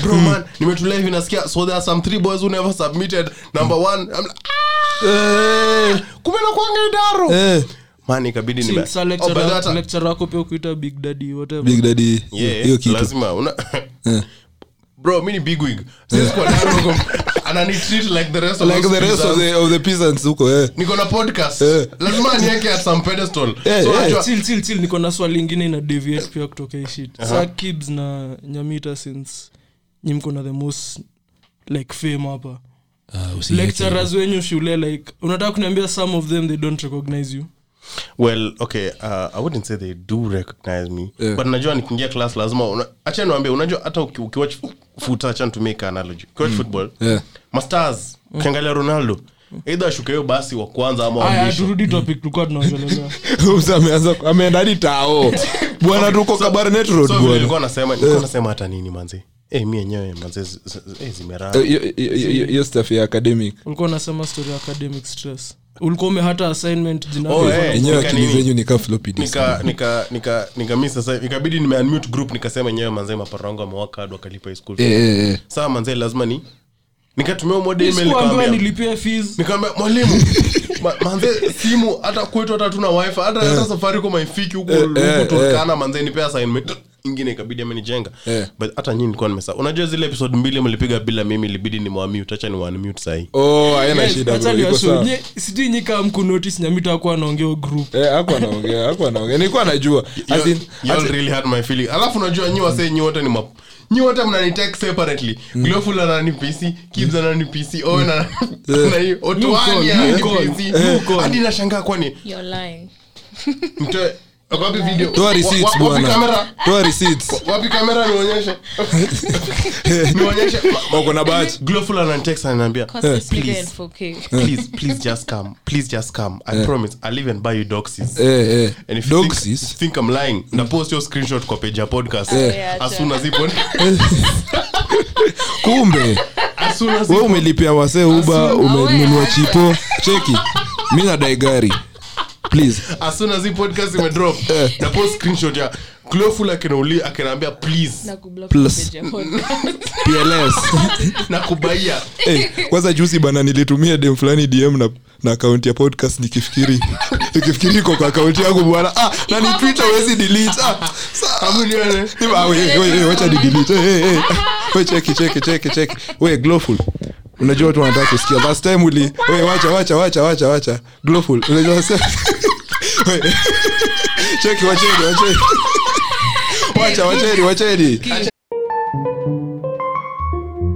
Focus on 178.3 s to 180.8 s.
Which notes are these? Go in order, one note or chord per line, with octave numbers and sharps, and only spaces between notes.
A#4
A5
C#3
B4
D3
C5
C6
C#6
D#2
F4
F2